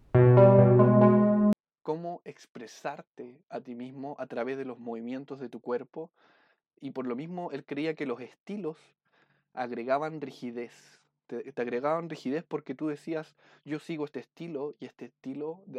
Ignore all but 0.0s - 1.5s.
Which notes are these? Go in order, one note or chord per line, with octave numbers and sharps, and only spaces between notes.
B2
G3
B2
G#3
G#3